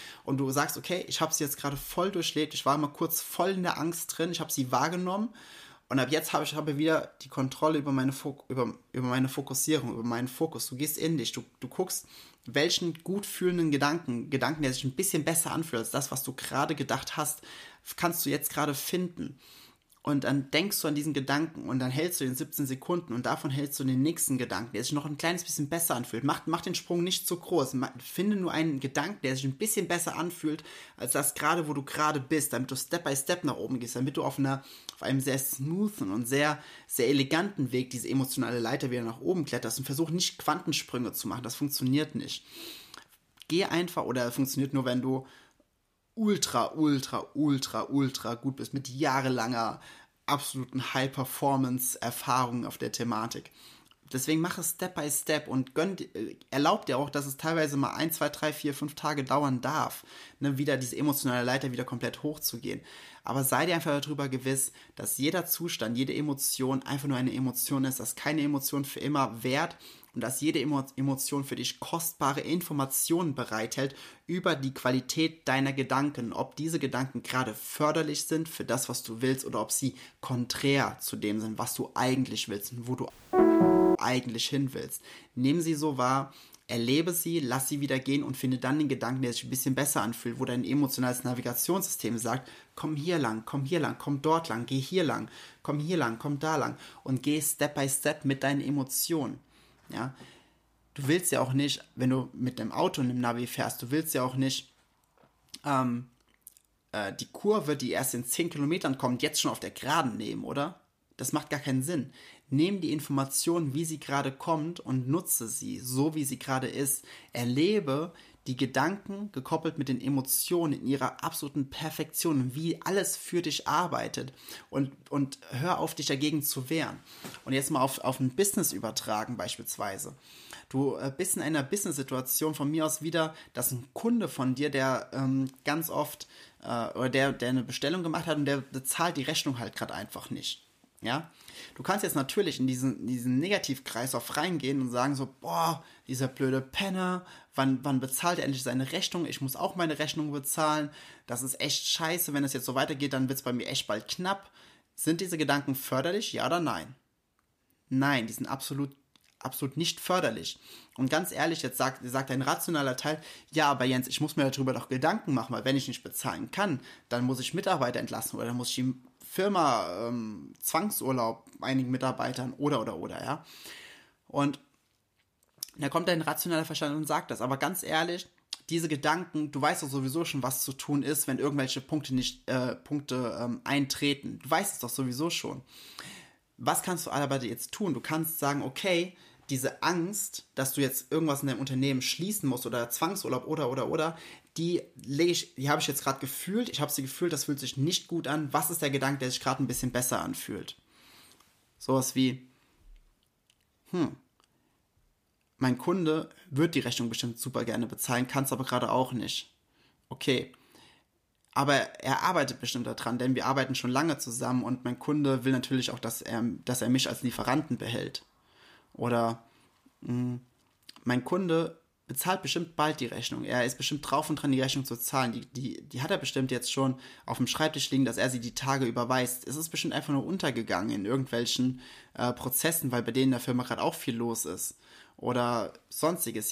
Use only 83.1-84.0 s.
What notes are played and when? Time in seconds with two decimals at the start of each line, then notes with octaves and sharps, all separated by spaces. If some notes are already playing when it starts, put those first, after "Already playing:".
83.33 F#4
83.38 A3 E4
83.60 F#3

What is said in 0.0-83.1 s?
und du sagst, okay, ich habe sie jetzt gerade voll durchlebt, ich war mal kurz voll in der Angst drin, ich habe sie wahrgenommen und ab jetzt habe ich habe wieder die Kontrolle über meine, Fok über, über meine Fokussierung, über meinen Fokus. Du gehst in dich, du, du guckst, welchen gut fühlenden Gedanken, Gedanken, der sich ein bisschen besser anfühlt als das, was du gerade gedacht hast, kannst du jetzt gerade finden. Und dann denkst du an diesen Gedanken und dann hältst du den 17 Sekunden und davon hältst du den nächsten Gedanken, der sich noch ein kleines bisschen besser anfühlt. Mach, mach den Sprung nicht zu groß. Finde nur einen Gedanken, der sich ein bisschen besser anfühlt, als das gerade, wo du gerade bist, damit du Step by Step nach oben gehst, damit du auf einer, auf einem sehr smoothen und sehr, sehr eleganten Weg diese emotionale Leiter wieder nach oben kletterst und versuch nicht Quantensprünge zu machen. Das funktioniert nicht. Geh einfach oder funktioniert nur, wenn du ultra, ultra, ultra, ultra gut bist, mit jahrelanger absoluten High-Performance-Erfahrung auf der Thematik. Deswegen mach es Step by Step und gönn, äh, erlaubt dir auch, dass es teilweise mal ein, zwei, drei, vier, fünf Tage dauern darf, ne, wieder diese emotionale Leiter wieder komplett hochzugehen. Aber sei dir einfach darüber gewiss, dass jeder Zustand, jede Emotion einfach nur eine Emotion ist, dass keine Emotion für immer wert und dass jede Emotion für dich kostbare Informationen bereithält über die Qualität deiner Gedanken, ob diese Gedanken gerade förderlich sind für das, was du willst oder ob sie konträr zu dem sind, was du eigentlich willst und wo du